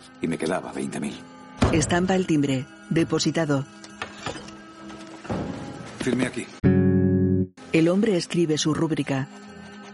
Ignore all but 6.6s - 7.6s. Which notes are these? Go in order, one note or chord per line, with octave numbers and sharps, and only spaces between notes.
G2 C#3 F#3